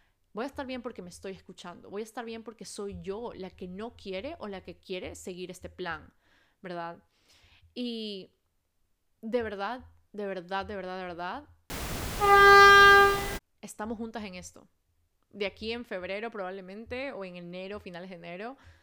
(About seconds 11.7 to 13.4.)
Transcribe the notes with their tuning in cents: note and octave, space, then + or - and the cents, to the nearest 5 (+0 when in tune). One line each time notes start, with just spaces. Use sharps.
G4 +35